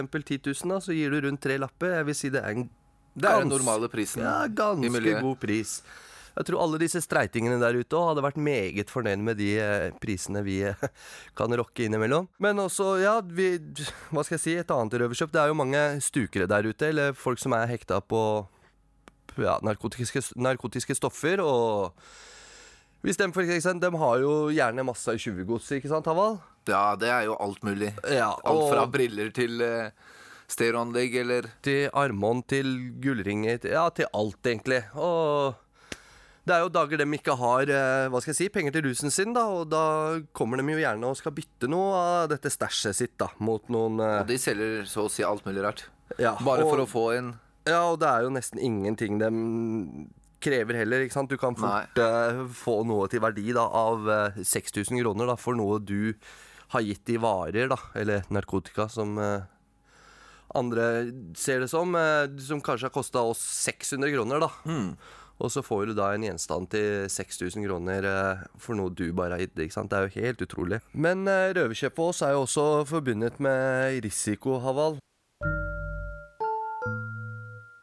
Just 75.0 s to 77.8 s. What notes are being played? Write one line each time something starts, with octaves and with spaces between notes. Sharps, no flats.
G1 F#2 D#3 D5 F6
A4 A5 F6
A2 B4 F6